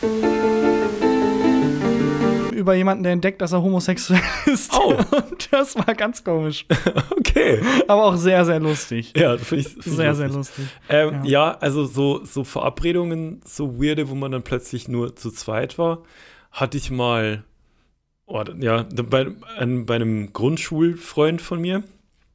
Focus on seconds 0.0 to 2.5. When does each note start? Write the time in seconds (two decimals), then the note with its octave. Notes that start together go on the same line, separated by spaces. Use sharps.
0.03 A3
0.23 D4 F4 A4
0.43 A3
0.62 D4 F4 A4
0.82 G#3
1.01 C4 E4 A4
1.22 G#3
1.41 C4 E4 A4
1.62 D3
1.81 G3 A#3
2.00 D3
2.21 G3 A#3